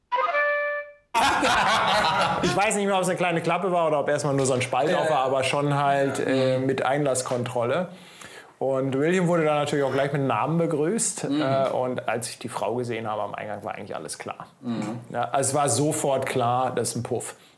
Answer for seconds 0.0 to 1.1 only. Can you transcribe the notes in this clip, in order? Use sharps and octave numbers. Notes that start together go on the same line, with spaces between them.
B5
C5
D#6
F5
D5